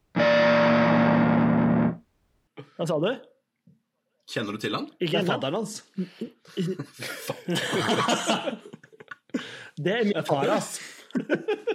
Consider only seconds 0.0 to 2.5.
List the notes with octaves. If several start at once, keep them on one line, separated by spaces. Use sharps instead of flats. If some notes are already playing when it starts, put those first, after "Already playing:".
E2 A#2 D5